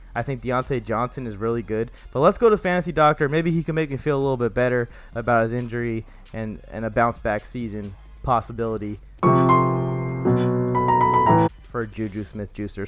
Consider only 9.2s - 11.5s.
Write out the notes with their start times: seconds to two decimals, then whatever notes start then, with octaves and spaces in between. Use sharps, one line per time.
9.23 C3 F3 C#6
9.49 C6
10.25 B2 F#3
10.75 B5
10.88 A#5
11.01 B5
11.14 B5
11.26 A2 E3 A#5